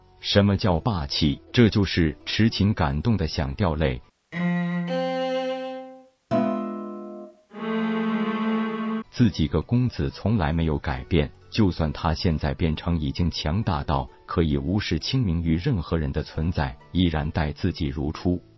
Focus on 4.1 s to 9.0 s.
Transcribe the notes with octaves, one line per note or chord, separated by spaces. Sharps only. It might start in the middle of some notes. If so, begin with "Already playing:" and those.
F3
C4
G#3 B3 D4 F4 D#5 E5
F3 G#3 A3